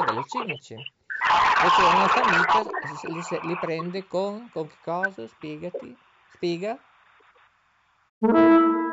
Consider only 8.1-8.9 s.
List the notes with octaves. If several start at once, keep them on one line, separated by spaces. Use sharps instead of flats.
A3
A#3
E4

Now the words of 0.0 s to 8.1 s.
delle cimici. Perché la nostra amica li, li prende con, con che cosa? Spiegati. Spiega.